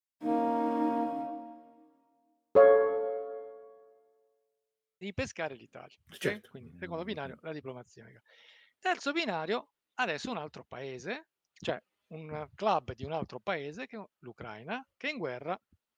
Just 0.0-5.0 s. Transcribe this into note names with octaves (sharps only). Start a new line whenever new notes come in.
A#3 C#4 D#4
A4 C#5 F5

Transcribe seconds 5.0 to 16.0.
ripescare l'Italia. Certo. Quindi, secondo binario, la diplomazia. Terzo binario, adesso un altro paese, cioè un club di un altro paese, che l'Ucraina, che è in guerra